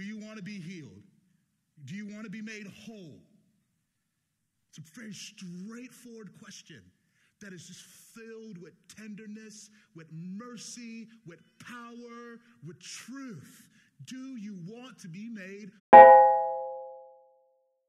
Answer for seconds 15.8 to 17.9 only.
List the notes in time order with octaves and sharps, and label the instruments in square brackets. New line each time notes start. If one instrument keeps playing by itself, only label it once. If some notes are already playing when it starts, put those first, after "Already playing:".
[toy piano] C5 E5 G#5 B5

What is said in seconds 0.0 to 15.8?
you want to be healed? Do you want to be made whole? It's a very straightforward question that is just filled with tenderness, with mercy, with power, with truth. Do you want to be made